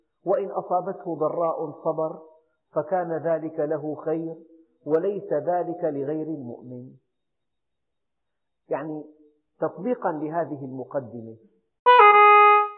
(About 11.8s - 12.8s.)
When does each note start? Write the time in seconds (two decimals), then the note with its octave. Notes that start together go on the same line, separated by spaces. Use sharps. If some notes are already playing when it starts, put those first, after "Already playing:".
11.87 B4
12.00 G#4
12.13 G#4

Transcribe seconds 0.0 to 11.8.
وإن أصابته ضراء صبر فكان ذلك له خير وليس ذلك لغير المؤمن. يعني تطبيقا لهذه المقدمة